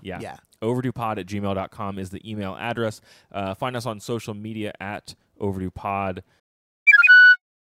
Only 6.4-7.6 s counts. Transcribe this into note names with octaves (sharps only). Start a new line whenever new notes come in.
D7
G#6
F6
D#7
F#6